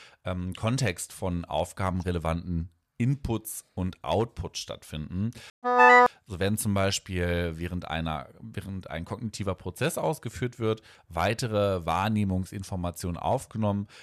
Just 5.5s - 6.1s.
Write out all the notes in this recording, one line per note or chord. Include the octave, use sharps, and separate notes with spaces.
B3
A5
B5